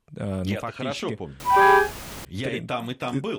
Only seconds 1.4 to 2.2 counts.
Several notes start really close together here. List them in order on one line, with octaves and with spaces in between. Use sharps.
B5 G5 G4 G#5 G#4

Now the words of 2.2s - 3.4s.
Я 3, и там, и там был.